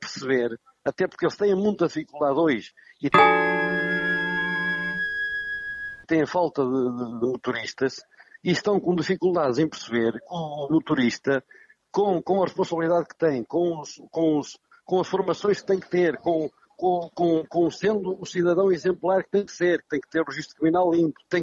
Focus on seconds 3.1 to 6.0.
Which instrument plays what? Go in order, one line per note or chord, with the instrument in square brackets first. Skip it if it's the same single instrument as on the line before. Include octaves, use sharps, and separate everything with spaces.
[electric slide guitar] F3 D4 [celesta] F#4 A4 [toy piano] G#5 D#6 [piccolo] G#6